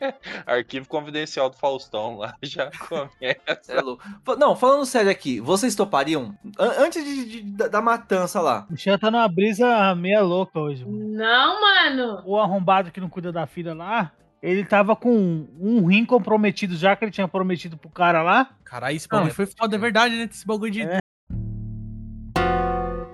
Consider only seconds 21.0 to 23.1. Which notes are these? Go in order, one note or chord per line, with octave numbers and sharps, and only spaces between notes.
D1 A2
F1 F3 B3 F#4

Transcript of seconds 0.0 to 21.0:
Arquivo confidencial do Faustão lá já começa. É louco. Não, falando sério aqui, vocês topariam? An- antes de, de- da, da matança lá. O Michel tá numa brisa meia louca hoje. mano. Não, mano. O arrombado que não cuida da filha lá, ele tava com um rim comprometido já, que ele tinha prometido pro cara lá. Caralho, esse bagulho é- foi foda, é verdade, né? Esse bagulho de É.